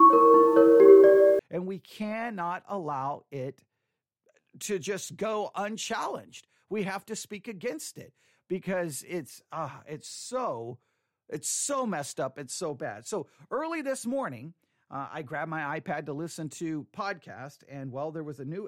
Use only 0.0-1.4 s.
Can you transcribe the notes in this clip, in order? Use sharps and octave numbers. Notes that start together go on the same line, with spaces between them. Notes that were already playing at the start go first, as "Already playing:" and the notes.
Already playing: E4 C#6
A#4 C#5
E4
A#4 C#5
G4
D5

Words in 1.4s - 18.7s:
And we cannot allow it to just go unchallenged. We have to speak against it because it's uh, it's so it's so messed up. It's so bad. So early this morning, uh, I grabbed my iPad to listen to podcast, and well, there was a new